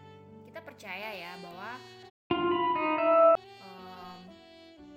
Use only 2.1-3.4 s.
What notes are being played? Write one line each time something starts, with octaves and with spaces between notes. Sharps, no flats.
F4
B5
D#4
E5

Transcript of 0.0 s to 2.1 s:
kita percaya ya bahwa